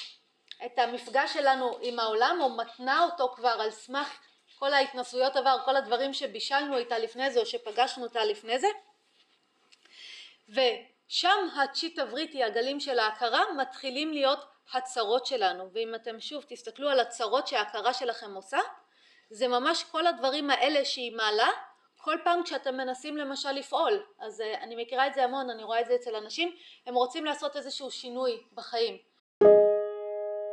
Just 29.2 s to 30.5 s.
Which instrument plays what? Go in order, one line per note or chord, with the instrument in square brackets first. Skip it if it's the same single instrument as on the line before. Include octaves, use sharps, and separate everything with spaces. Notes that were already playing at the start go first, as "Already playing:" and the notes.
[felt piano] G#4 D#5